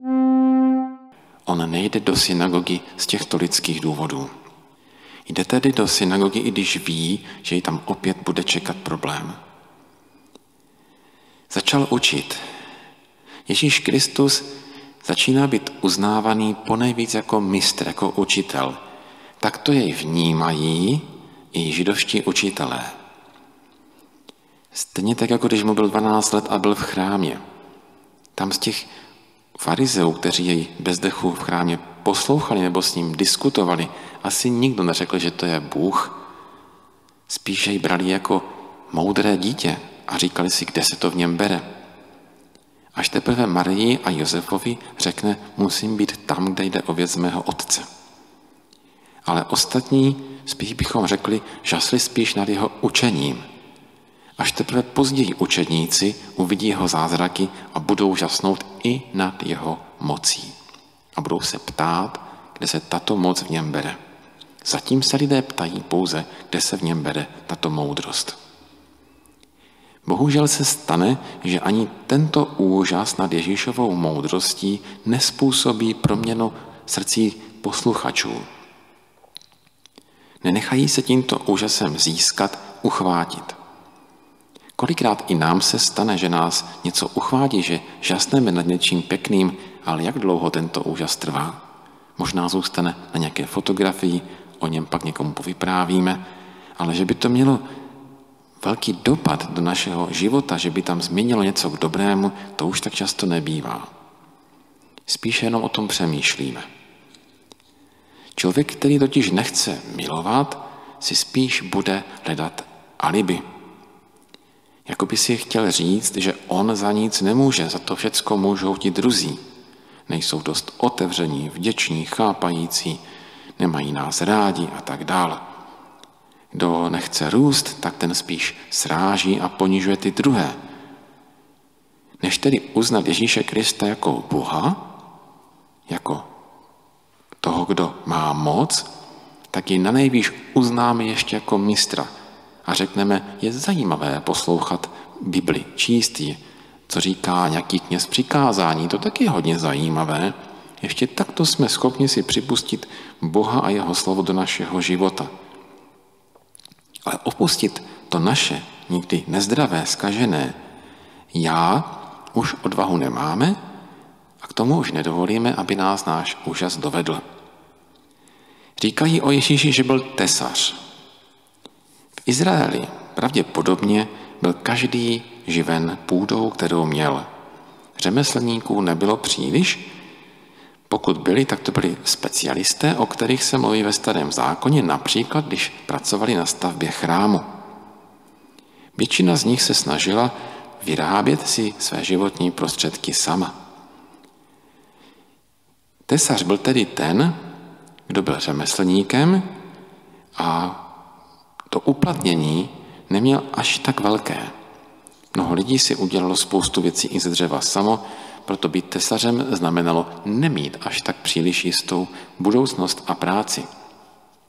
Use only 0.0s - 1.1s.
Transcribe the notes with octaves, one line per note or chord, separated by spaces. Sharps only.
C4